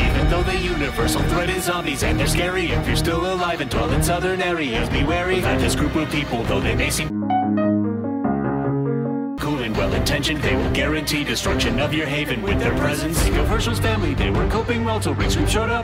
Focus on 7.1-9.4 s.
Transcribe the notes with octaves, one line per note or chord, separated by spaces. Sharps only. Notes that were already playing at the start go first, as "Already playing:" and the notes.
Already playing: G#2
C#4
F#5
G#2
D#5
G#2
A#3
C#4
C#2
C#3
C#3
A#3
C#4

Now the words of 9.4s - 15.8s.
cool and well intentioned, they will guarantee destruction of your haven with their presence. Think of Herschel's family, they were coping well till Rick's group showed up.